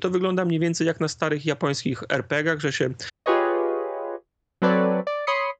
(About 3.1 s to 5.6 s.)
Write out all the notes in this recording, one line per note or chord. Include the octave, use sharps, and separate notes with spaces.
F4 G4 G#4 B4 C#5 D#5
F#3 C4 A4 B4 C#5 D5
D5
C#5 B5 C6 D#6 C7 C#7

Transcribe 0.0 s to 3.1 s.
To wygląda mniej więcej jak na starych japońskich RPGach, że, się,